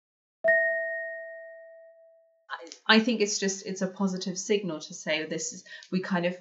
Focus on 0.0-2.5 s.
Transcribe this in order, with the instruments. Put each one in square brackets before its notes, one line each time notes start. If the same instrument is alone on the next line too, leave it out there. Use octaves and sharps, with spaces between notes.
[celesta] E5 A#6